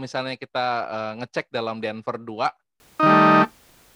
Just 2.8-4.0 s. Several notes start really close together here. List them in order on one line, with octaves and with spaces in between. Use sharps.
D#4 D#3 G3 A3